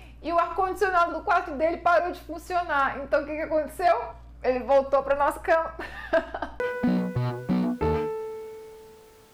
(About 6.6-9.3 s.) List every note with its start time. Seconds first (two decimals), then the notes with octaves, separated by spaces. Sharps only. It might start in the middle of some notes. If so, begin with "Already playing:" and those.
Already playing: B4
6.84 F#3 B3
7.16 B2
7.49 F#3 B3
7.81 D#2 A4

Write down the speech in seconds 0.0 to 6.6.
E o ar-condicionado do quarto dele parou de funcionar. Então o que, que aconteceu? ele voltou para nossa cama.